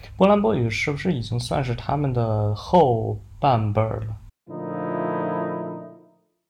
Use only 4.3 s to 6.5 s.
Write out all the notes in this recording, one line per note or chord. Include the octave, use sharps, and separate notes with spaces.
A#2 D3 F3 A3 D#4 E4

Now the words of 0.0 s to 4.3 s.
波兰波语是不是已经算是他们的后半辈儿了？